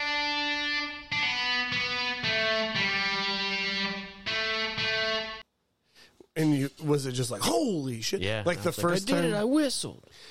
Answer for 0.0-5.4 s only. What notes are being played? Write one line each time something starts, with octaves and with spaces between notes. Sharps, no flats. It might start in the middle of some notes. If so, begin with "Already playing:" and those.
Already playing: D4
D4
B3
B3
A3
G3
A3
A3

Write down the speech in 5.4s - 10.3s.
and you was it just like holy shit? Yeah. like the first I did time, it. I whistled.